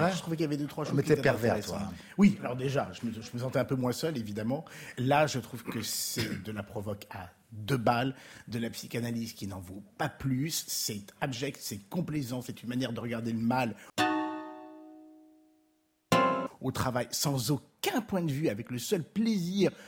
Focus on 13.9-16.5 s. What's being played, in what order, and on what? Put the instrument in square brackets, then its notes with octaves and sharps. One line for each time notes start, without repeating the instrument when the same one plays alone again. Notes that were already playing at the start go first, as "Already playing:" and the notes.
[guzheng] D#4 F#4 A5
G3 C4 C#4 F4 E5 C6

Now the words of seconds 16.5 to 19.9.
au travail sans aucun point de vue, avec le seul plaisir